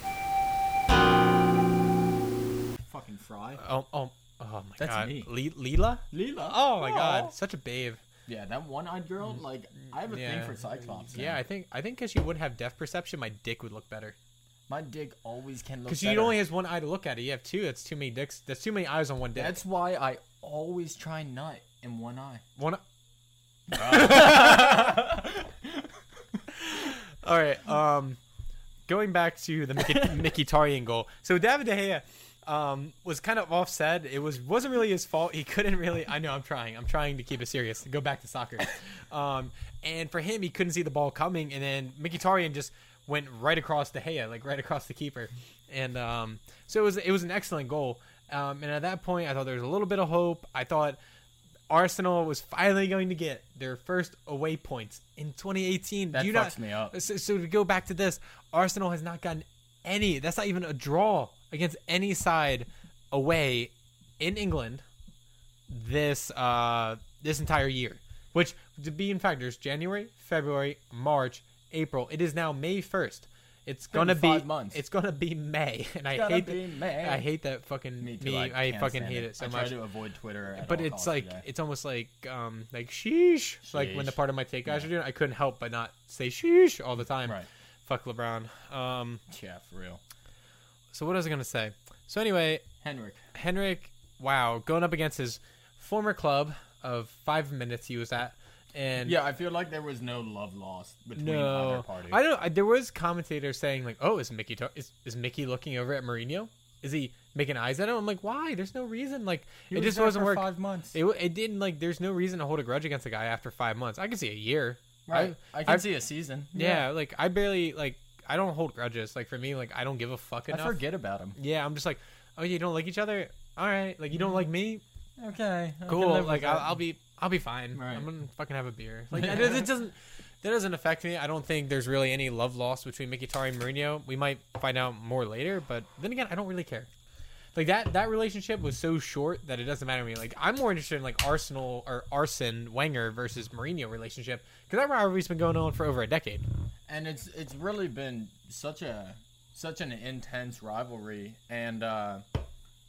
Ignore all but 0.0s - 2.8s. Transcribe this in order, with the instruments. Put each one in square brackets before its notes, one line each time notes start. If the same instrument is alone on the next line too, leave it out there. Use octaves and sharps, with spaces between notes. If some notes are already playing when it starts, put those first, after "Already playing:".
[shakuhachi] G5
[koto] A#2 B3 C4 [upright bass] F3 [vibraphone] D4 F#4